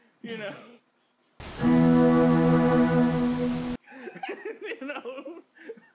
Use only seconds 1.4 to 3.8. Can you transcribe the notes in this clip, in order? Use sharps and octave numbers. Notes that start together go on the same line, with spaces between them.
E3 B3